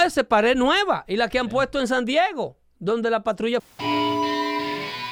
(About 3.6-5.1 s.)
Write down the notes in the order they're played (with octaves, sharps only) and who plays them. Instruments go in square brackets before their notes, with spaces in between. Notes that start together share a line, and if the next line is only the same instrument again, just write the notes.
[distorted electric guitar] A#2 [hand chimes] D4 G#4 E5 [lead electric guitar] B5
[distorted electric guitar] C4
G3 F4
F#4 B4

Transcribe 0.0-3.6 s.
ese pared nueva y la que han puesto en San Diego. donde la patrulla